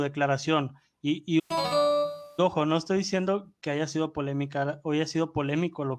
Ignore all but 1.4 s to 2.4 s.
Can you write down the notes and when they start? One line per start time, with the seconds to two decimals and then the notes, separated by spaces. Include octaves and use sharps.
1.51 E4
1.57 C#4
1.64 B3
1.71 D4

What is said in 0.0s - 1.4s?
declaración. Y,